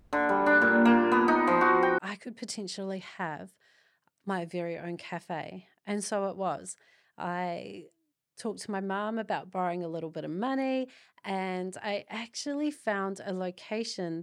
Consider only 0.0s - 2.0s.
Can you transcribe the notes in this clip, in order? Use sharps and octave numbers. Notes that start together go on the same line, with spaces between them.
D3
G3
D4
A#2
A#3
B3
D#4
F3
F#4
G5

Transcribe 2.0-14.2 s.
I could potentially have my very own cafe. And so it was. I talked to my mom about borrowing a little bit of money, and I actually found a location